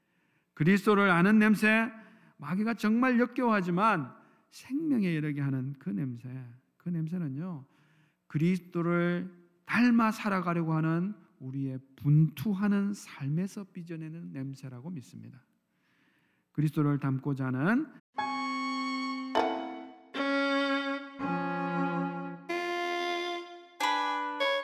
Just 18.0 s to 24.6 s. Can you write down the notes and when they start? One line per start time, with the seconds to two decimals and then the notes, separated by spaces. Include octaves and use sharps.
18.18 C4 G#5 C#6 G#6
19.35 A3 A#3 C#4 E4 F#5 F#7
20.14 C#4
21.19 F3 C#4
22.50 F4
23.80 D4 B4 G#5
24.41 C#5